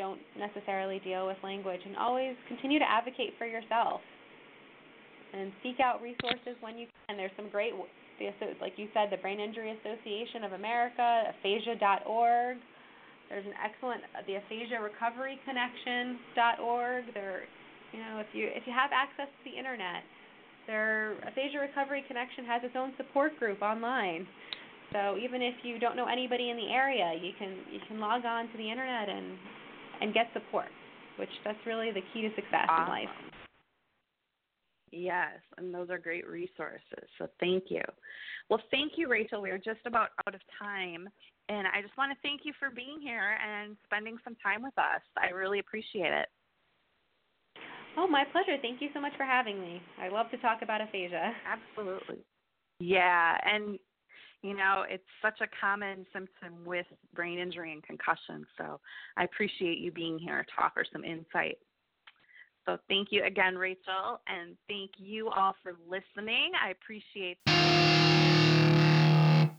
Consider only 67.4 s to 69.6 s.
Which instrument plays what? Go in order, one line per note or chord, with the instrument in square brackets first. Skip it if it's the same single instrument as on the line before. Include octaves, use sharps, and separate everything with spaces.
[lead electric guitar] D#3 F4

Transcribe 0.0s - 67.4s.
don't necessarily deal with language, and always continue to advocate for yourself and seek out resources when you can. There's some great, like you said, the Brain Injury Association of America, aphasia.org. There's an excellent uh, the aphasia recovery connection.org. There, you know, if you if you have access to the internet, their aphasia recovery connection has its own support group online. So even if you don't know anybody in the area, you can you can log on to the internet and and get support, which that's really the key to success awesome. in life. Yes, and those are great resources. So thank you. Well, thank you, Rachel. We are just about out of time. And I just want to thank you for being here and spending some time with us. I really appreciate it. Oh, my pleasure. Thank you so much for having me. I love to talk about aphasia. Absolutely. Yeah, and you know, it's such a common symptom with brain injury and concussion. So I appreciate you being here to offer some insight. So thank you again, Rachel, and thank you all for listening. I appreciate